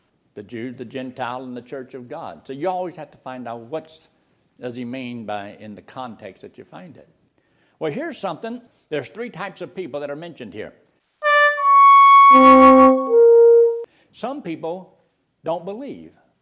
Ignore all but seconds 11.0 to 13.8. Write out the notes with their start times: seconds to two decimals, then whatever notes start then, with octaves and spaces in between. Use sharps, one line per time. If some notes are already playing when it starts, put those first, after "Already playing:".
11.24 D5
11.59 C#6
12.33 C4
13.10 A#4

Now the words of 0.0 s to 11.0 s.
the Jew, the Gentile, and the church of God. So you always have to find out what does he mean by in the context that you find it. Well, here's something. There's three types of people that are mentioned here.